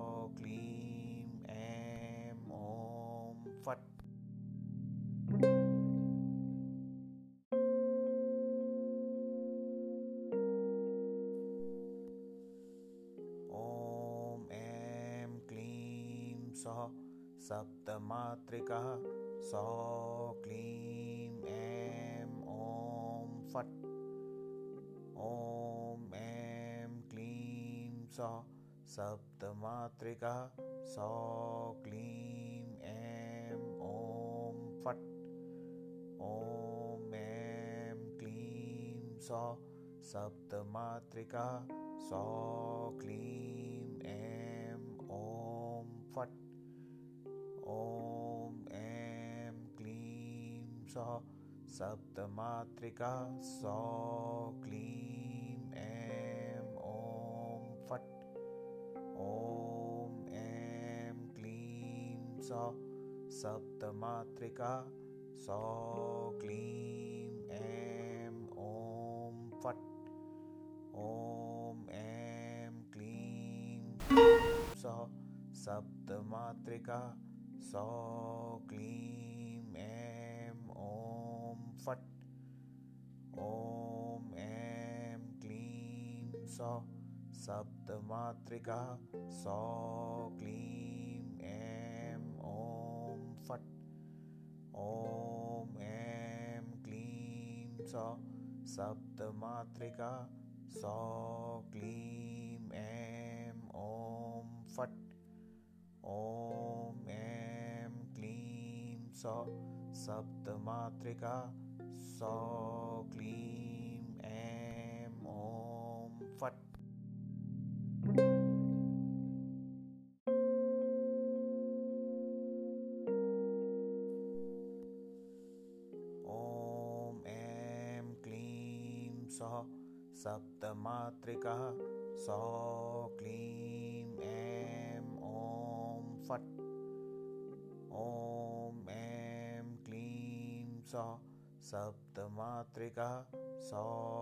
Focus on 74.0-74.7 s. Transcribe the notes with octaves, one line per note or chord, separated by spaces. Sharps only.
C#4
A#4 A#5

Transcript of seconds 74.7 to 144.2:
सौ सप्तमातृका सौ क्लीं ऐं ॐ फट् ॐ ऐं क्लीं सौ सप्तमातृका सौ क्लीं ऐं ॐ फट् ॐ ऐं क्लीं सौ सप्तमातृका सौ क्लीं ऐं ॐ फट् ॐ ऐं क्लीं सौ सप्तमातृका सौ क्लीं ऐं ॐ फट्। ॐ ऐं क्लीं सौ सप्तमातृका सौ क्लीं ऐं सौ सप्तमातृका सौ